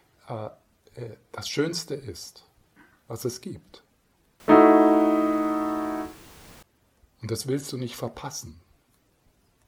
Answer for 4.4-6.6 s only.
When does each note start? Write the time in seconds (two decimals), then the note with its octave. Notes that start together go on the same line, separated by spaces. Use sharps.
4.48 A3 D#4 E4 F#4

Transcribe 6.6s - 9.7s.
Und das willst du nicht verpassen.